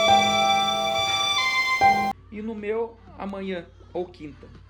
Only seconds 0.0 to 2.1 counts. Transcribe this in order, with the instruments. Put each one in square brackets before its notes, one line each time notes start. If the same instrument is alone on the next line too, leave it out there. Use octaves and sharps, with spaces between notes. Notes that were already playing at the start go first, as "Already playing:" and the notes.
Already playing: [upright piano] E5 [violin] D6
[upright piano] G5
[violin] D6
C6
[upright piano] G5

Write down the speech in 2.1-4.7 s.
e no meu amanhã ou quinta.